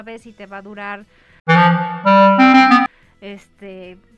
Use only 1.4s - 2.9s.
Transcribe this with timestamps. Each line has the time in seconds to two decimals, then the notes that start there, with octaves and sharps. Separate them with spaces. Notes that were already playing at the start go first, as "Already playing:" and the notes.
1.48 E3
1.56 F3
2.06 G3
2.38 C4
2.54 C4
2.70 B3